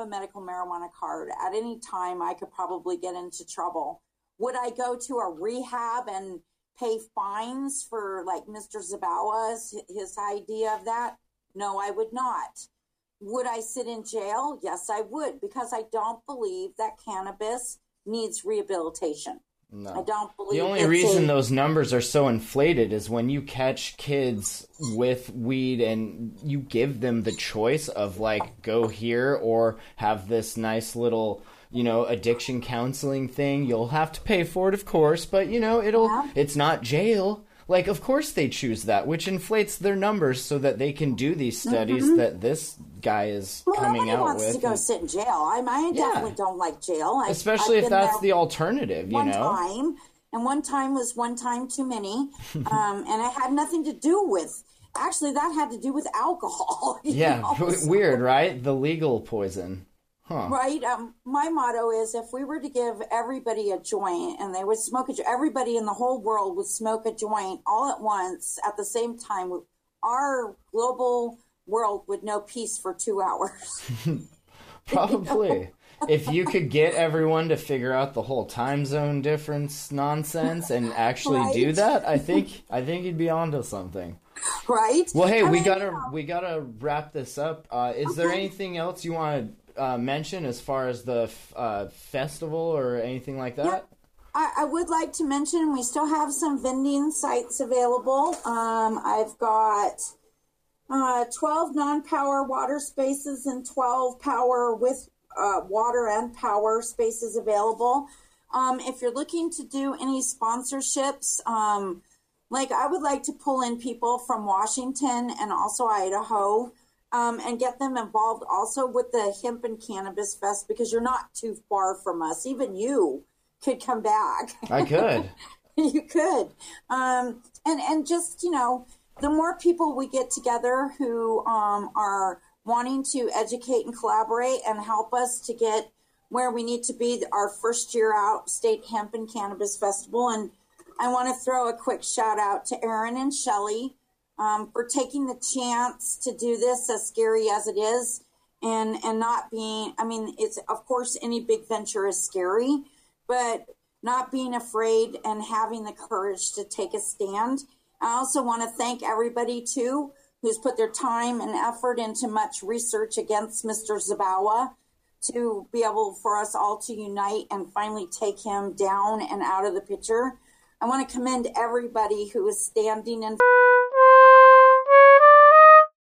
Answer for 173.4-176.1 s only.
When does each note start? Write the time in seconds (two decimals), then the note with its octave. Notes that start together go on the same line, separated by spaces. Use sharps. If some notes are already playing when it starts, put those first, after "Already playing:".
Already playing: B4
173.94 C5
174.88 C#5
175.20 D5
175.51 D#5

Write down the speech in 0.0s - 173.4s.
a medical marijuana card. At any time, I could probably get into trouble. Would I go to a rehab and pay fines for like Mr. Zabawa's his idea of that? No, I would not. Would I sit in jail? Yes, I would because I don't believe that cannabis needs rehabilitation. I don't believe The only reason a- those numbers are so inflated is when you catch kids with weed and you give them the choice of like go here or have this nice little, you know, addiction counseling thing. You'll have to pay for it, of course, but you know, it'll Yeah. it's not jail. Like of course they choose that, which inflates their numbers so that they can do these studies that this guy is Mm-hmm. Well, coming out wants with. to go and- sit in jail. I, I Yeah. definitely don't like jail. I, especially I've if that's the alternative, you one know. time, and one time was one time too many, um, and it had nothing to do with. Actually, that had to do with alcohol. Yeah, know, so- weird, right? The legal poison. Right. Um, my motto is if we were to give everybody a joint and they would smoke a jo- everybody in the whole world would smoke a joint all at once at the same time, our global world would know peace for two hours. Probably. if you could get everyone to figure out the whole time zone difference nonsense and actually do that, I think I think you'd be onto something. right. Well, hey, I we mean, gotta we gotta wrap this up. Uh, is there anything else you want to uh, mention as far as the f- uh, festival or anything like that? I, I would like to mention we still have some vending sites available. Um, I've got uh, 12 non power water spaces and 12 power with uh, water and power spaces available. Um, if you're looking to do any sponsorships, um, like I would like to pull in people from Washington and also Idaho. Um, and get them involved also with the Hemp and Cannabis Fest because you're not too far from us. Even you could come back. I could. you could. Um, and, and just, you know, the more people we get together who um, are wanting to educate and collaborate and help us to get where we need to be our first year out, State Hemp and Cannabis Festival. And I want to throw a quick shout out to Aaron and Shelly um, for taking the chance to do this, as scary as it is, and and not being. I mean, it's of course any big venture is scary, but not being afraid and having the courage to take a stand. I also want to thank everybody too who's put their time and effort into much research against Mr. Zabawa to be able for us all to unite and finally take him down and out of the picture. I want to commend everybody who is standing and